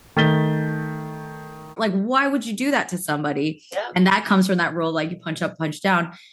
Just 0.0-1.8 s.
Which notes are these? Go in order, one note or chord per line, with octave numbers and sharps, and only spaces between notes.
D#3 A3 A6 B6 G7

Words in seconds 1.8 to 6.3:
Like, why would you do that to somebody? Yeah. And that comes from that role, like you punch up, punch down.